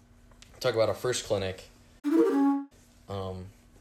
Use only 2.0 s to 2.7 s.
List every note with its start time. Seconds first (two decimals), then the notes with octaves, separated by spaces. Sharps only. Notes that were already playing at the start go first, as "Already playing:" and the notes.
2.04 D4
2.11 E4
2.18 A#4
2.24 G4
2.31 C#4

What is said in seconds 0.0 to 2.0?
talk about our first clinic.